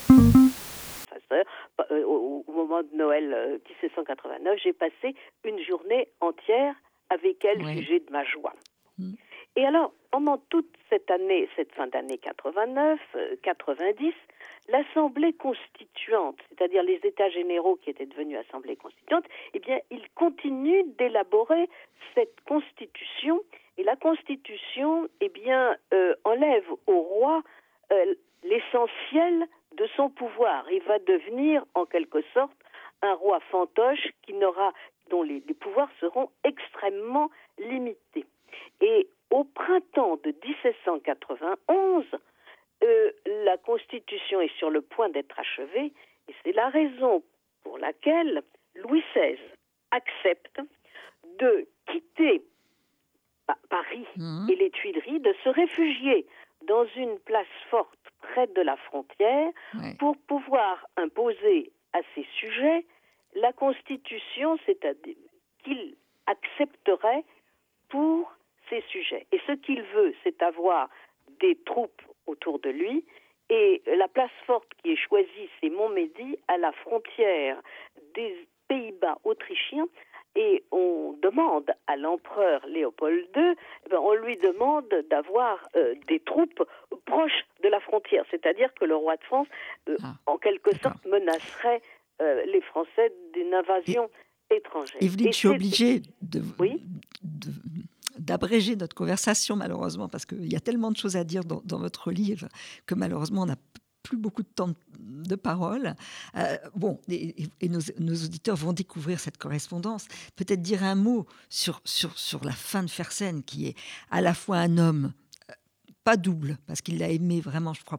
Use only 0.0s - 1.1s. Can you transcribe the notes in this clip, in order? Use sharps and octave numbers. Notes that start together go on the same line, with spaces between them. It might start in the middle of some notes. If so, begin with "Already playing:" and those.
C4
G#1 A#3
C4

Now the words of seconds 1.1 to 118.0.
sa sœur, euh, au, au moment de Noël euh, 1789, j'ai passé une journée entière avec elle, Oui. sujet de ma joie. Mm. Et alors, pendant toute cette année, cette fin d'année 89, euh, 90, l'Assemblée constituante, c'est-à-dire les États généraux qui étaient devenus Assemblée constituante, eh bien, ils continuent d'élaborer cette constitution. Et la constitution, eh bien, euh, enlève au roi euh, l'essentiel de son pouvoir. Il va devenir, en quelque sorte, un roi fantoche qui n'aura, dont les, les pouvoirs seront extrêmement limités. Et au printemps de 1791, euh, la Constitution est sur le point d'être achevée, et c'est la raison pour laquelle Louis XVI accepte de quitter Pa- Paris Mhm. et les Tuileries, de se réfugier dans une place forte près de la frontière pour pouvoir imposer à ses sujets la Constitution, c'est-à-dire qu'il accepterait pour ses sujets. Et ce qu'il veut, c'est avoir des troupes autour de lui. Et la place forte qui est choisie, c'est Montmédy, à la frontière des Pays-Bas autrichiens. Et on demande à l'empereur Léopold II, eh ben, on lui demande d'avoir euh, des troupes proches de la frontière. C'est-à-dire que le roi de France, euh, Ah, en quelque sorte, menacerait euh, les Français d'une invasion étrangère. Et Et je suis obligée de, Oui. de- d'abréger notre conversation, malheureusement, parce qu'il y a tellement de choses à dire dans, votre livre que malheureusement, on n'a plus beaucoup de temps de parole. Euh, bon, et, nos, auditeurs vont découvrir cette correspondance. Peut-être dire un mot sur, sur, sur la fin de Fersen, qui est à la fois un homme euh, pas double, parce qu'il l'a aimé vraiment, je crois,